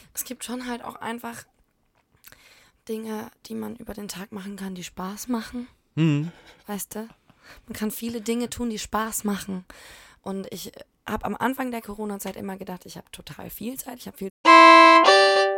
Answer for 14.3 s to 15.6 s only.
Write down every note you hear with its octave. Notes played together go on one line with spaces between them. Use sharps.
E4 C6
G4 D5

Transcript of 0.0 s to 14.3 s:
es gibt schon halt auch einfach Dinge, die man über den Tag machen kann, die Spaß machen. Weißt du? Man kann viele Dinge tun, die Spaß machen. Und ich habe am Anfang der Corona-Zeit immer gedacht, ich habe total viel Zeit, ich habe viel